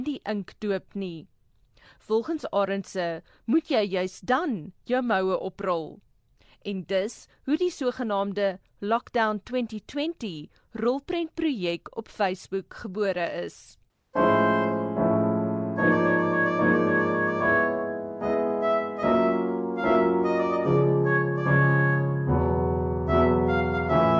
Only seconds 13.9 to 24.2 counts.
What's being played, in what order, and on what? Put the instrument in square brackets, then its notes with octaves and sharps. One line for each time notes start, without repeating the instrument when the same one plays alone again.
[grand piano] A2 F3 G#3 C#4 E4 [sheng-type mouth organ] C5
[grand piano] A2 F3 G#3 C#4 E4
[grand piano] G#2 F3 A#3 D#4 [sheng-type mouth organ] C#5
[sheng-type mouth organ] D5
C#5
D5
C#5
D5
[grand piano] G#2 F3 A#3 D#4 [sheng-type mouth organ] C#5
[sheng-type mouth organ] D5
C#5
D5
C#5
D5
[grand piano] G#3 B3 E4 [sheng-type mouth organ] C#5
[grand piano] G#3 B3 E4 [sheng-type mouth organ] D#5
[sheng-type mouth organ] E5
D#5
[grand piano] F#3 A#3 C#4 F4 A#4 [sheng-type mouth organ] E5
[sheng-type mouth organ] F5
[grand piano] F#3 A#3 C#4 F4 A#4 [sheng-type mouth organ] E5
[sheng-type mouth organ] D#5
D5
D#5
[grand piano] C#3 F3 G#3 [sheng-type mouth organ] D5
[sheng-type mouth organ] C#5
D5
[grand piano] C#3 F3 G#3 [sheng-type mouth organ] C#5
[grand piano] E2 B2 F#3 B3
[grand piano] E2 B2 F#3 B3 [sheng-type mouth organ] E5
[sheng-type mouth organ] F5
F5
[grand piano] A2 E3 A3 C#4 F4 [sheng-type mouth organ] E5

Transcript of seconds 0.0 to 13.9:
die ink doop nie. Volgens Arendse moet jy juis dan jou moue oprol en dus hoe die sogenaamde Lockdown 2020 rolprentprojek op Facebook gebore is.